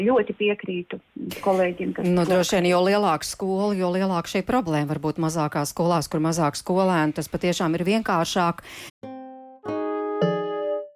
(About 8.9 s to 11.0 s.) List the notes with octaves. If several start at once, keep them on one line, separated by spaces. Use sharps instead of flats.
C4
D#4 F#4 G#4
D#3 F3 A4 D5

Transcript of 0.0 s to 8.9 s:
Ļoti piekrītu kolēģiem. Nu, droši vien, jo lielāka skola, jo lielāka šī problēma varbūt mazākās skolās, kur mazāk skolēnu, tas patiešām ir vienkāršāk,